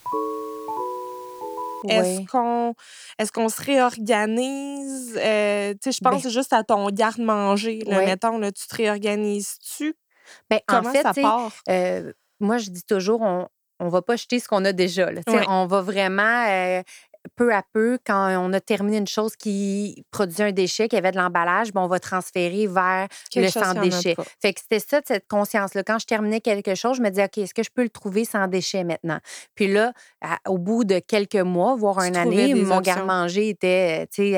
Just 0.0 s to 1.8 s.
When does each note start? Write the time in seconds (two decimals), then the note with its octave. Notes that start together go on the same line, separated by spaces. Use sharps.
0.06 B5
0.12 D#4 A4 C#5 C#6
0.68 A5
0.77 F#4 B4 B5
1.41 E4 G#4 B4 A5
1.57 B5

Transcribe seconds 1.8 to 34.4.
Est-ce qu'on est qu'on se réorganise? Euh, tu sais, je pense Ben- juste à ton garde-manger. Mettons, là, tu te réorganises-tu? ben, en Comment fait, ça part? Euh, moi, je dis toujours, on on va pas jeter ce qu'on a déjà. là. On va vraiment, euh, peu à peu, quand on a terminé une chose qui produisait un déchet, qui avait de l'emballage, ben, on va transférer vers Quelque le sans déchet. Fait que c'était ça, cette conscience-là. Quand je terminais quelque chose, je me disais, OK, est-ce que je peux le trouver sans déchet maintenant? Puis là, à- au bout de quelques mois, voire Tu une année, mon garde-manger était,